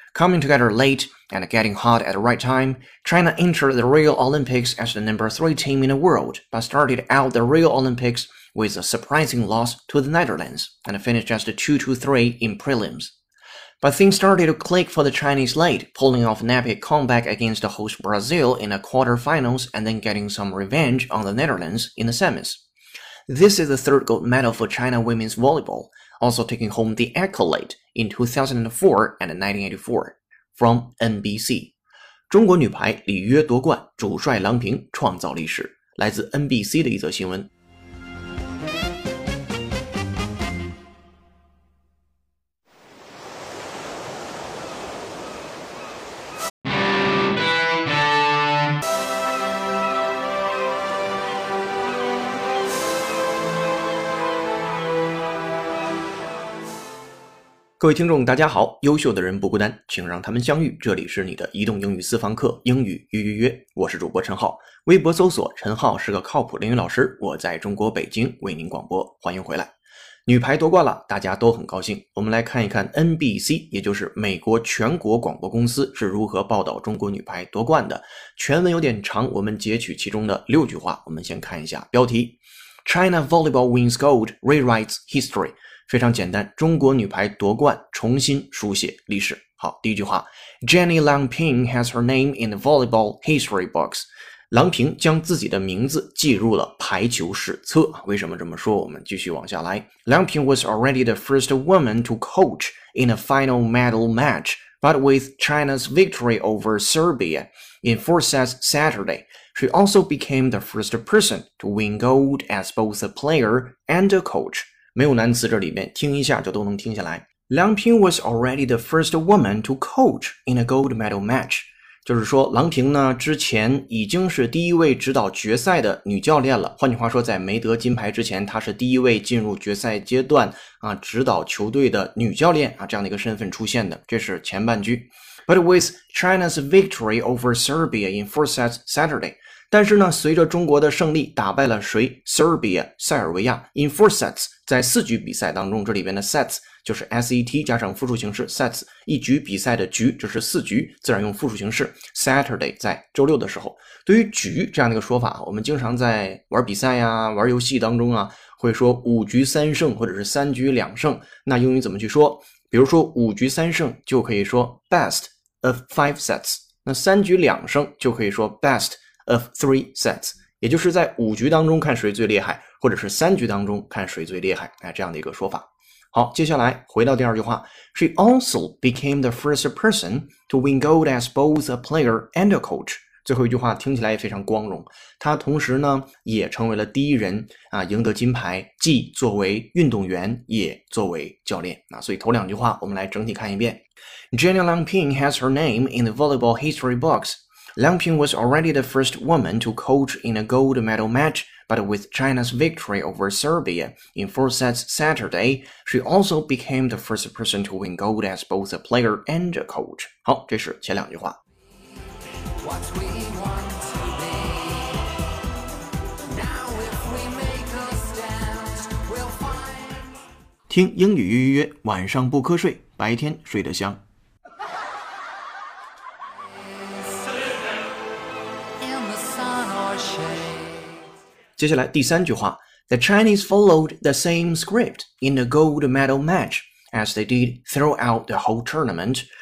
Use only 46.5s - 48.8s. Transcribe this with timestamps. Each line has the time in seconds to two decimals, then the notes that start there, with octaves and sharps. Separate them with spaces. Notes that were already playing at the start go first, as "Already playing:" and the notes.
46.65 C#2 G3
47.37 E4 B4
47.86 D3 A4